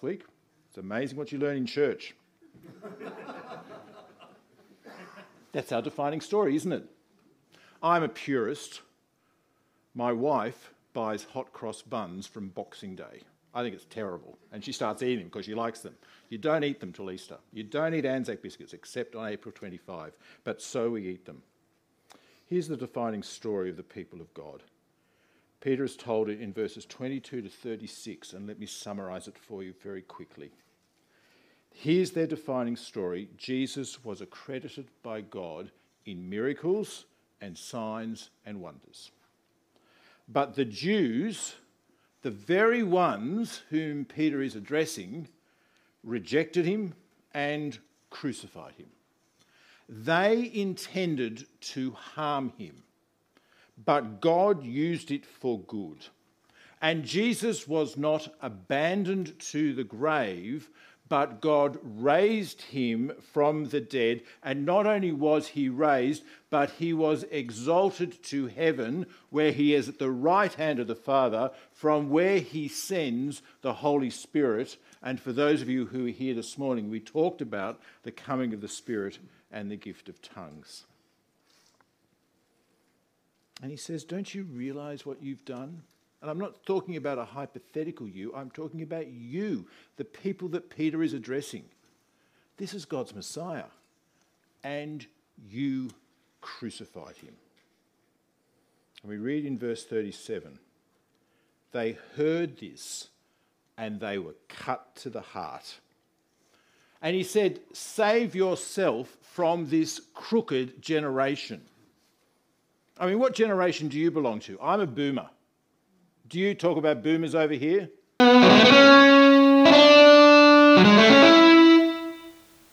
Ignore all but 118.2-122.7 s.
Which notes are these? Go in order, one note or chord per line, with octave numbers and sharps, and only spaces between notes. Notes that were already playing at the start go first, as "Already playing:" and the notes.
Already playing: B3
F#3
G#3
A3
B3
C#4
E4
D4
F#3
G#3
A3
C#4
E4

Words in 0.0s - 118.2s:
week. It's amazing what you learn in church. That's our defining story, isn't it? I'm a purist. My wife buys hot cross buns from Boxing Day. I think it's terrible. And she starts eating them because she likes them. You don't eat them till Easter. You don't eat Anzac biscuits except on April 25, but so we eat them. Here's the defining story of the people of God. Peter has told it in verses 22 to 36, and let me summarize it for you very quickly. Here's their defining story Jesus was accredited by God in miracles and signs and wonders. But the Jews the very ones whom Peter is addressing rejected him and crucified him. They intended to harm him, but God used it for good. And Jesus was not abandoned to the grave, but God raised him from the dead. And not only was he raised, but he was exalted to heaven, where he is at the right hand of the Father, from where he sends the Holy Spirit. And for those of you who are here this morning, we talked about the coming of the Spirit and the gift of tongues. And he says, Don't you realize what you've done? And I'm not talking about a hypothetical you, I'm talking about you, the people that Peter is addressing. This is God's Messiah. And you crucified him. And we read in verse 37 they heard this and they were cut to the heart. And he said, Save yourself from this crooked generation. I mean, what generation do you belong to? I'm a boomer. Do you talk about boomers over here?